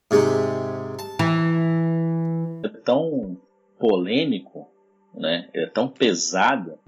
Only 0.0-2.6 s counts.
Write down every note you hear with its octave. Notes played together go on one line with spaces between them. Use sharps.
G#2 C3 G#3
A5
E3